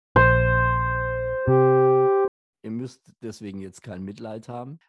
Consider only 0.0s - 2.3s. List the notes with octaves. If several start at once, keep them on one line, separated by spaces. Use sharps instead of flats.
A#1 C5
C3 G4